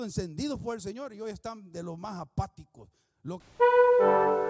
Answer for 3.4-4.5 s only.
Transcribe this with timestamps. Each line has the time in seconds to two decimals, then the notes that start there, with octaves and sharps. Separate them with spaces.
3.60 B4
3.99 G2 D3 G3 A4